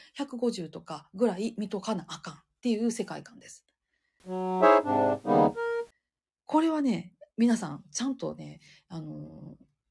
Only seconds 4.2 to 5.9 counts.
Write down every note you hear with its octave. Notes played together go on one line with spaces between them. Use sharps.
F#3
D#4 E4 G#4 C5 C#5 E5
G#2 C3 D4
D#2 C#3 G3 A#3 B3 D#4
A#4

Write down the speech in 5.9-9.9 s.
これはね、皆さんちゃんとね、あのー